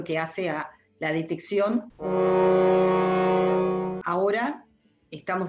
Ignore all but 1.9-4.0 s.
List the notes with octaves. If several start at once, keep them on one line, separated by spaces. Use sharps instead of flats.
F2 D#3 F#3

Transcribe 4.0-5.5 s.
Ahora estamos